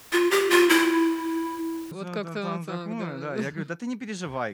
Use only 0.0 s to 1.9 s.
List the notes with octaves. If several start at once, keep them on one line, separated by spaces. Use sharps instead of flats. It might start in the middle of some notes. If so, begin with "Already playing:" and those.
F4
G4
F4
E4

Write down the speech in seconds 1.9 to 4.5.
Вот да, как-то вот так, такое, да. Я говорю, да ты не переживай,